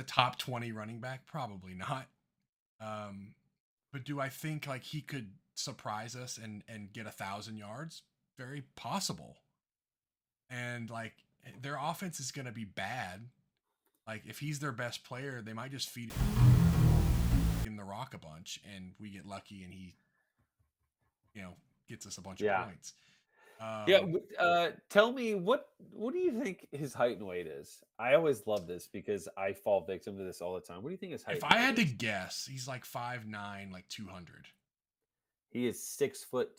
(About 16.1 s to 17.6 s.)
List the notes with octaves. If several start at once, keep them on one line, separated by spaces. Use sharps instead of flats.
C3 G#3
G2 B2
E2
D#1 D#2
A#1
A1 C#4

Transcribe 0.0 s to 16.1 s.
a top twenty running back? Probably not. Um, but do I think like he could surprise us and and get a thousand yards? Very possible. And like their offense is going to be bad. Like if he's their best player, they might just feed